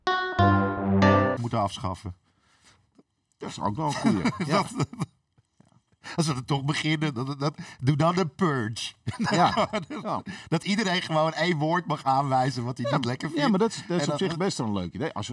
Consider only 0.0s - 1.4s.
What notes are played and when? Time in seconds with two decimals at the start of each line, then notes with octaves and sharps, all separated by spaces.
0.07 F#4
0.39 G2 F4
0.77 G2
1.02 G2 C3 D5 A5